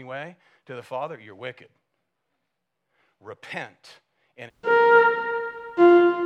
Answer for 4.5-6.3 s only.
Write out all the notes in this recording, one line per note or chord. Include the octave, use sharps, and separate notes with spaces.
A#4
F4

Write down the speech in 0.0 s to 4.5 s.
way to the Father? You're wicked. Repent and